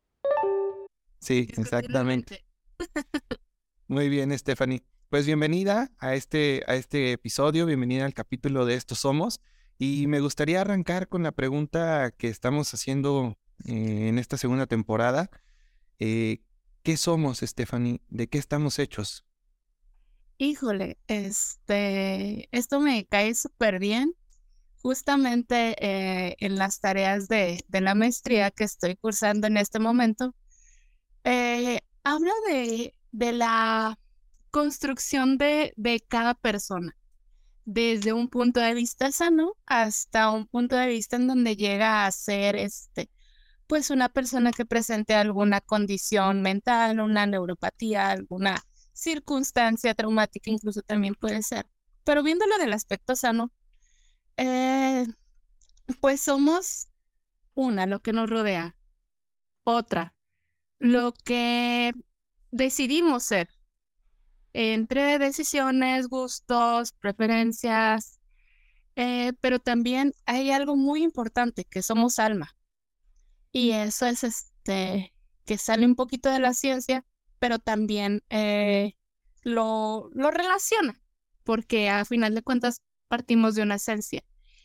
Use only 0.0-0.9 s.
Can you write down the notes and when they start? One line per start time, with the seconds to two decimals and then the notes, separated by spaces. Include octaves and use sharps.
0.25 C#5
0.31 D5
0.37 A5
0.43 G4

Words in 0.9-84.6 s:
Sí, exactamente. Muy bien, Stephanie. Pues bienvenida a este, a este episodio, bienvenida al capítulo de Estos Somos. Y me gustaría arrancar con la pregunta que estamos haciendo eh, en esta segunda temporada. Eh, ¿Qué somos, Stephanie? ¿De qué estamos hechos? Híjole, este, esto me cae súper bien. Justamente eh, en las tareas de, la maestría que estoy cursando en este momento, eh, hablo de, de, la construcción de, de cada persona, desde un punto de vista sano hasta un punto de vista en donde llega a ser este, pues una persona que presente alguna condición mental, una neuropatía, alguna circunstancia traumática incluso también puede ser. Pero viéndolo del aspecto sano, eh, pues somos una, lo que nos rodea, otra, lo que decidimos ser, entre decisiones, gustos, preferencias, eh, pero también hay algo muy importante, que somos alma. Y eso es este, que sale un poquito de la ciencia, pero también eh, lo, lo relaciona, porque a final de cuentas partimos de una esencia.